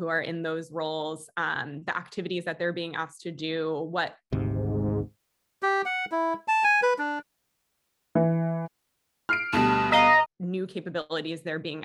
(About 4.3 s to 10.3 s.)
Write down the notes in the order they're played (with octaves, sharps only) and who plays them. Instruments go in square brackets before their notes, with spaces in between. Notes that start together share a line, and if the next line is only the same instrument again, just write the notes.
[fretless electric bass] G#1 D2 C3 [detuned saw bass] G#2
[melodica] G4
F#5
E4
A5
G#5
B4
D4
[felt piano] E3
[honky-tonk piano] F6 C7 D7
[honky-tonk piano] D2 B2 G3 [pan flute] A5
[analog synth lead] D#5 [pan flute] F5 [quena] A#5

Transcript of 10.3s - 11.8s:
new capabilities they're being